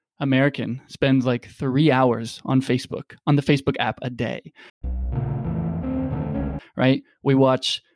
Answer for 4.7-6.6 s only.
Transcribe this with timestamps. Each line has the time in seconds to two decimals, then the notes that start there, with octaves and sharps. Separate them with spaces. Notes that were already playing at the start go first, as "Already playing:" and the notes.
4.84 B1
5.12 A#2 C#3 E3 A3
5.44 F2 E3 A3
5.82 D2 C4
6.11 A2 D3 D#3 A3
6.34 D#1 C#2 G#3 C#4